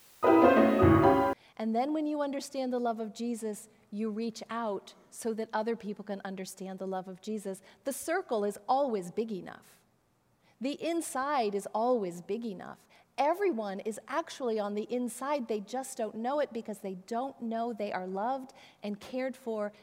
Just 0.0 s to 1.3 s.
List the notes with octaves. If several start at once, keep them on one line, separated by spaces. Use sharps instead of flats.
E4 G4 A#4 B4 B5 D#6
B3 C#4 F4 B4 C5
A3 C#4 F#4 D#5
G#1 D2 E3 F#4 D#6
C#4 F4 G4 B5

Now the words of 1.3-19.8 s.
And then when you understand the love of Jesus, you reach out so that other people can understand the love of Jesus. The circle is always big enough. The inside is always big enough. Everyone is actually on the inside. They just don't know it because they don't know they are loved and cared for